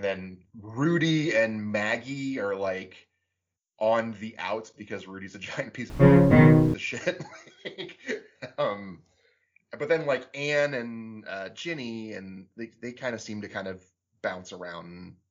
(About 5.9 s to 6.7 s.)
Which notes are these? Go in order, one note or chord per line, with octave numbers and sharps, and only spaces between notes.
C#3 F3
B2 D#3